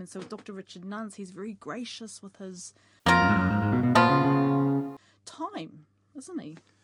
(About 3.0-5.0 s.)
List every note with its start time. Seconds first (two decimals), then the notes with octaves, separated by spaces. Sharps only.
3.06 F2 A#3 F4 A#4
3.22 F#2
3.29 G#2
3.36 F#2
3.51 G#2
3.62 G#2
3.72 B2
3.83 B2
3.95 A#2 F3 B3 F4
4.10 C#3
4.25 C#3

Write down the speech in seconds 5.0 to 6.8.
time, isn't he?